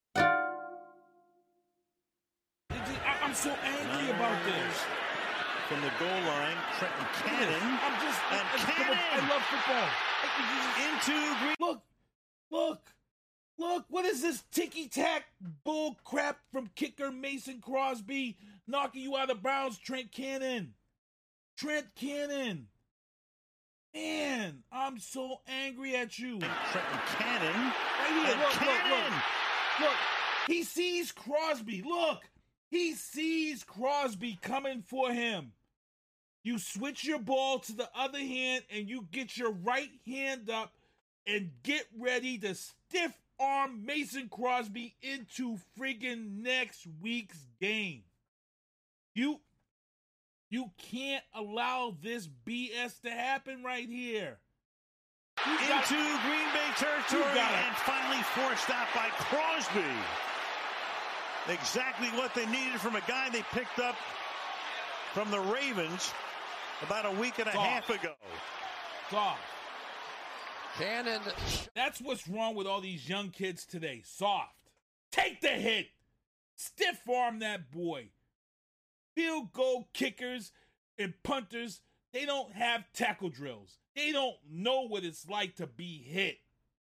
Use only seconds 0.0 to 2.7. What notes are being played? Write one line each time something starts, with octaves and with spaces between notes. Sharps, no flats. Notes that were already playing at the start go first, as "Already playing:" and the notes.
F4 D5 F#5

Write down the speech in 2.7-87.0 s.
it just, I, I'm so angry about this. From the goal line, Trenton Cannon. I'm just and I, Cannon I love football. into green. Look, look, look. What is this ticky tack bull crap from kicker Mason Crosby knocking you out of bounds? Trent Cannon. Trent Cannon. Man, I'm so angry at you. Trenton Cannon. Right here, look, Cannon. look, look. Look, he sees Crosby. Look, he sees Crosby coming for him. You switch your ball to the other hand and you get your right hand up and get ready to stiff arm Mason Crosby into friggin' next week's game. You you can't allow this BS to happen right here. You got- into Green Bay territory and finally forced out by Crosby. Exactly what they needed from a guy they picked up from the Ravens about a week and a Soft. half ago. Soft. Cannon. That's what's wrong with all these young kids today. Soft. Take the hit. Stiff arm that boy. Field goal kickers and punters, they don't have tackle drills. They don't know what it's like to be hit.